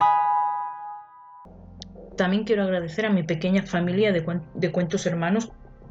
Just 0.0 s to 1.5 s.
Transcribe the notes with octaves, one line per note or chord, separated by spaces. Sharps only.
G#5 A#5 B5 D#6 F#6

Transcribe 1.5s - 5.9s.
También quiero agradecer a mi pequeña familia de, de cuentos hermanos